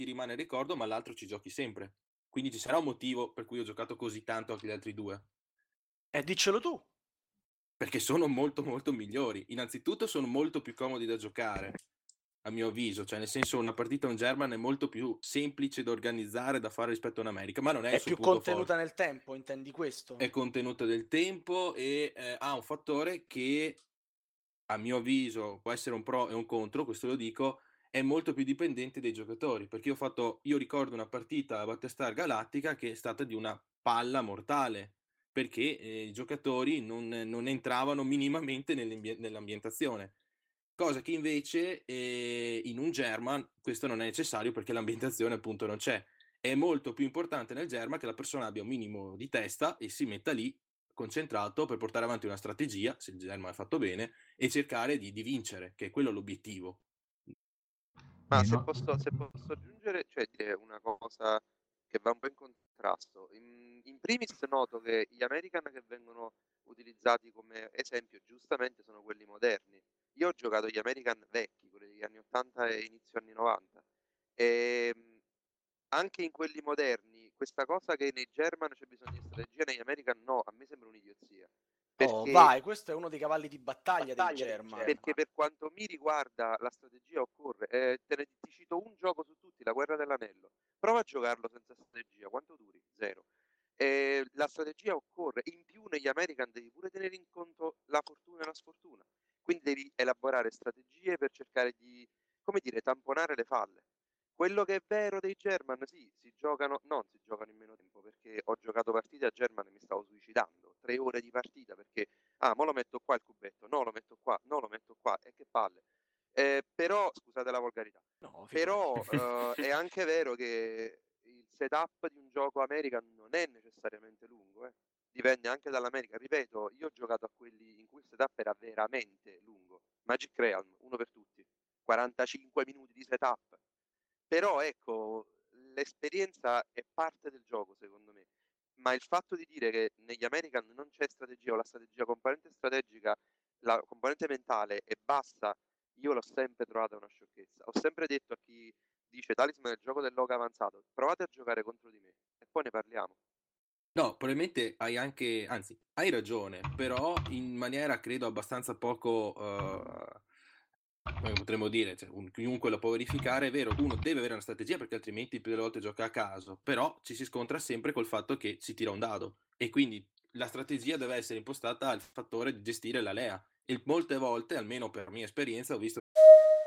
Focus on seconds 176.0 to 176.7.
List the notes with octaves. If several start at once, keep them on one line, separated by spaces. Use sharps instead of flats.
D#5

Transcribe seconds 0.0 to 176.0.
rimane ricordo, ma l'altro ci giochi sempre. Quindi ci sarà un motivo per cui ho giocato così tanto anche gli altri due. Eh, diccelo tu. Perché sono molto molto migliori. Innanzitutto sono molto più comodi da giocare, a mio avviso. Cioè, nel senso, una partita un German è molto più semplice da organizzare, da fare rispetto a un'America. Ma non è, è più contenuta forte. nel tempo, intendi questo? È contenuta nel tempo e eh, ha un fattore che, a mio avviso, può essere un pro e un contro, questo lo dico, è molto più dipendente dai giocatori, perché io ho fatto, io ricordo una partita a Battlestar Galactica che è stata di una palla mortale, perché eh, i giocatori non, non entravano minimamente nell'ambientazione. Cosa che invece eh, in un German questo non è necessario perché l'ambientazione appunto non c'è. È molto più importante nel German che la persona abbia un minimo di testa e si metta lì concentrato per portare avanti una strategia, se il German è fatto bene, e cercare di, di vincere, che è quello l'obiettivo. Ma se posso, se posso aggiungere, cioè dire una cosa che va un po' in contrasto. In, in primis noto che gli American che vengono utilizzati come esempio giustamente sono quelli moderni. Io ho giocato gli American vecchi, quelli degli anni 80 e inizio anni 90. E ehm, anche in quelli moderni, questa cosa che nei German c'è bisogno di strategia, negli American no, a me sembra un'idiozia. Oh, perché... Oh, vai, questo è uno dei cavalli di battaglia, battaglia del German. Perché per quanto mi riguarda la strategia occorre. Eh, te ne ti cito un gioco su tutti, la guerra dell'anello. Prova a giocarlo senza strategia, quanto duri? Zero. Eh, la strategia occorre, in più negli American devi pure tenere in conto la fortuna e la sfortuna. Quindi devi elaborare strategie per cercare di, come dire, tamponare le falle. Quello che è vero dei German, sì, si giocano, non si giocano in meno tempo, perché ho giocato partite a German e mi stavo suicidando. Tre ore di partita perché, ah, mo lo metto qua il cubetto, no, lo metto qua, no, lo metto qua, e che palle. Eh, però, scusate la volgarità, no, però eh, è anche vero che il setup di un gioco American non è necessariamente lungo, eh. dipende anche dall'America. Ripeto, io ho giocato a quelli in cui il setup era veramente lungo. Magic Realm, uno per tutti, 45 minuti di setup però ecco, l'esperienza è parte del gioco, secondo me. Ma il fatto di dire che negli American non c'è strategia o la strategia componente strategica, la componente mentale è bassa, io l'ho sempre trovata una sciocchezza. Ho sempre detto a chi dice Talisman è il gioco del log avanzato, provate a giocare contro di me e poi ne parliamo. No, probabilmente hai anche, anzi, hai ragione, però in maniera credo abbastanza poco, uh, come potremmo dire, cioè, un, chiunque lo può verificare, è vero, uno deve avere una strategia perché altrimenti più delle volte gioca a caso, però ci si scontra sempre col fatto che si tira un dado. E quindi la strategia deve essere impostata al fattore di gestire la lea. E molte volte, almeno per mia esperienza, ho visto